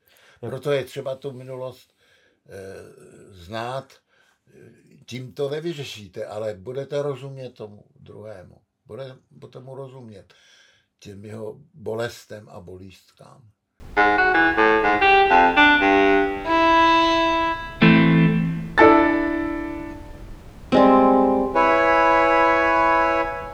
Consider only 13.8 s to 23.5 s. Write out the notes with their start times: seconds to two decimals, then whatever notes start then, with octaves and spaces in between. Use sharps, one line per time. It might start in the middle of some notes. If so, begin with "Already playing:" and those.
13.97 G#2
14.18 F#4
14.34 E3
14.57 A2
14.84 G#2
15.01 G4
15.30 F2
15.57 D4
15.81 G2
16.46 E4
17.82 E3 A3 C4
18.78 D4 E4 A4 A6
20.72 G3 G#3 C4
21.55 E4 B4 C#5 G#5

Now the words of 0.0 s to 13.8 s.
Proto je třeba tu minulost e, znát, tím to nevyřešíte, ale budete rozumět tomu druhému. Bude, budete mu rozumět těm jeho bolestem a bolístkám.